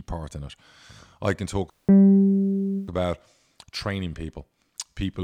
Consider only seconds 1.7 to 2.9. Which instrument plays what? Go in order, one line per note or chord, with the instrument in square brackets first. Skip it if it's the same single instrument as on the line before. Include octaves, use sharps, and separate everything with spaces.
[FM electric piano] G3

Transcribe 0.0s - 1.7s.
part in it. I can talk